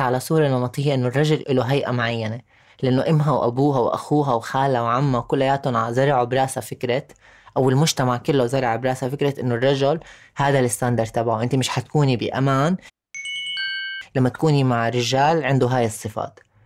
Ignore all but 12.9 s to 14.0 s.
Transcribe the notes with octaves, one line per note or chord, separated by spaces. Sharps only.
C#7
F#7
G7
F#7
G6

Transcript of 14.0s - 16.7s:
لما تكوني مع رجال عنده هاي الصفات